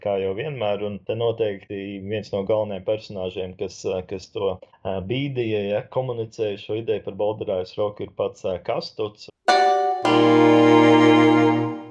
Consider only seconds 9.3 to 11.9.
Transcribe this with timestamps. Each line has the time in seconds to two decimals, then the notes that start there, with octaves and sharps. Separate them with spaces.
9.48 F#4 G4 D5 F#5
10.05 A#2 G3 D#4 F4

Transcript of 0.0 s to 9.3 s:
kā jau vienmēr. Un te noteikti viens no galvenajiem personāžiem, kas, uh, kas to uh, bīdīja, ja, komunicēja šo ideju par Baldarājas roku, ir pats uh, Kastots,